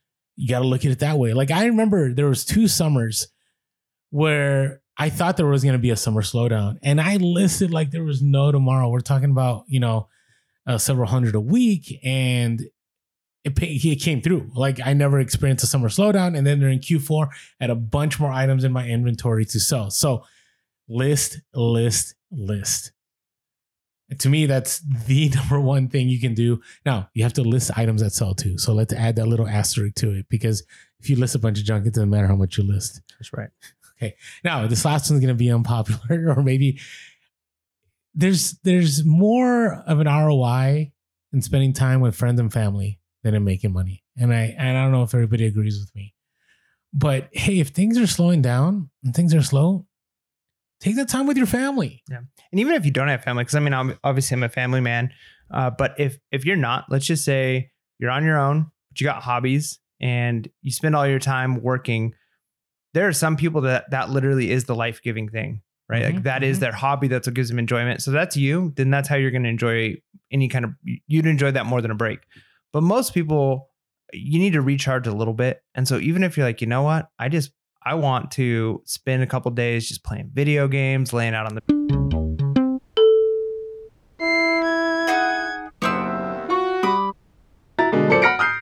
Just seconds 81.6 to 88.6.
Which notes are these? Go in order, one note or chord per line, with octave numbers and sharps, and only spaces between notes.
D4
C2 C#3
D#2
C#3
C4
A4
E4 C7
G#6
D#4 G#4 F#5
F#1 D#2 B3 C4 E5 E6
F4 F#4 C#6
G3 B5 D6 D#6
E4 F#4 A#5 A6
B2 D3 G#3
F#2 A#2 A4 C5 D5 C#7
F#5 B5 F6 A#6 C#7 D7
D#6 F6 G6 C7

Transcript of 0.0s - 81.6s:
You got to look at it that way. Like I remember there was two summers where I thought there was going to be a summer slowdown, and I listed like there was no tomorrow. We're talking about you know uh, several hundred a week, and it, it came through. Like I never experienced a summer slowdown, and then during Q4, I had a bunch more items in my inventory to sell. So list, list, list. To me, that's the number one thing you can do. Now you have to list items that sell too. So let's add that little asterisk to it because if you list a bunch of junk, it doesn't matter how much you list. That's right. Okay. Now this last one's going to be unpopular, or maybe there's there's more of an ROI in spending time with friends and family than in making money. And I and I don't know if everybody agrees with me. But hey, if things are slowing down and things are slow, take that time with your family. Yeah. And even if you don't have family, because I mean, I'm, obviously I'm a family man, uh, but if if you're not, let's just say you're on your own, but you got hobbies and you spend all your time working. There are some people that that literally is the life giving thing, right? Mhm, Like that is mhm. their hobby. That's what gives them enjoyment. So that's you. Then that's how you're going to enjoy any kind of. You'd enjoy that more than a break. But most people, you need to recharge a little bit. And so even if you're like, you know what, I just I want to spend a couple days just playing video games, laying out on the